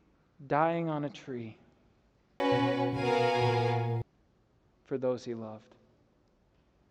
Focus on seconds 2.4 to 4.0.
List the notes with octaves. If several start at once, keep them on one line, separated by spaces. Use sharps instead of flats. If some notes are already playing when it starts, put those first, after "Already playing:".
Already playing: C#4 F#4 B4
B2
B2 B3 F#4 A#4 F5 G#5
A#2